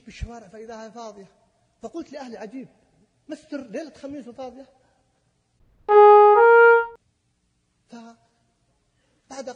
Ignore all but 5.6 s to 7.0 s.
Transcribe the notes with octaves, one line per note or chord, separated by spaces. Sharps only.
G#4
A#4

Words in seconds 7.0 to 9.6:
فبعد